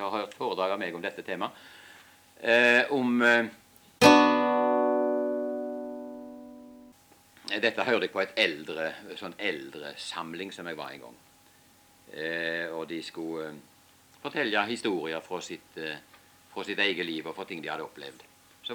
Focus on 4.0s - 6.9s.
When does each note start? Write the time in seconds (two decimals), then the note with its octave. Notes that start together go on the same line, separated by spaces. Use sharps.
4.01 B3 D4 F#4